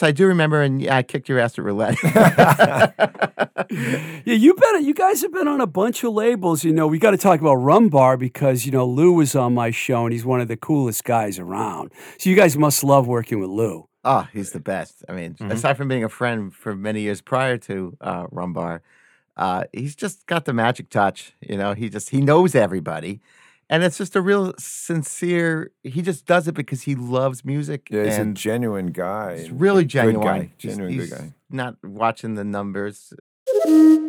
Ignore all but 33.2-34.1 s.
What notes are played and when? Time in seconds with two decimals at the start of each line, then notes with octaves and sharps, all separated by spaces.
33.47 C5
33.54 G#4
33.60 E5
33.66 D#4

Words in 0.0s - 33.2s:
I do remember, and yeah, I kicked your ass at roulette. yeah, you better. You guys have been on a bunch of labels. You know, we got to talk about Rum Bar because you know Lou was on my show and he's one of the coolest guys around. So you guys must love working with Lou. Oh, he's the best. I mean, aside from being a friend for many years prior to uh, Rumbar, uh, he's just got the magic touch. You know, he just he knows everybody, and it's just a real sincere. He just does it because he loves music, Yeah, he's a genuine guy. he's really genuine. guy. Genuine he's good guy. Not watching the numbers.